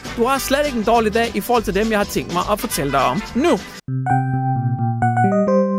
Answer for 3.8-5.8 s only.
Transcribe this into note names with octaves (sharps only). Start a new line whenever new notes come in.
C3
F#5
C3 G5
C3
A#2
A#2
A#2 F#5
F#5
G3
D#5
G3 C5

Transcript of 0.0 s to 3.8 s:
Du har slet ikke en dårlig dag i forhold til dem, jeg har tænkt mig at fortælle dig om nu.